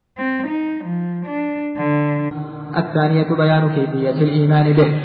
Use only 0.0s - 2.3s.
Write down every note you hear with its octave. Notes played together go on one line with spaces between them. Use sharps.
C4
D#4
F3
D4
D3